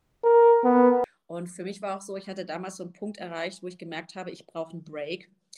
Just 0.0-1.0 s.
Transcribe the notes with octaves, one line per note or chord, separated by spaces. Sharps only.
A#4
B3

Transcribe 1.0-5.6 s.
Und für mich war auch so, ich hatte damals so einen Punkt erreicht, wo ich gemerkt habe, ich brauche einen Break.